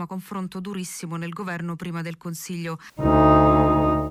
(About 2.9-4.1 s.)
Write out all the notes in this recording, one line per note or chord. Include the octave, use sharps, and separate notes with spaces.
D2 D#4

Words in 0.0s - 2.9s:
ma confronto durissimo nel governo prima del Consiglio